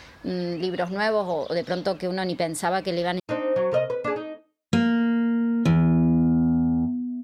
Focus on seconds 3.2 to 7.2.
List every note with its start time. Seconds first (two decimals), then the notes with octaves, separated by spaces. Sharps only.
3.29 C4 D4 D#4
3.56 F#3
3.72 C3 A#4 D#5
3.90 B4
4.04 D4 G#4
4.16 D#4
4.73 A#3
5.65 E2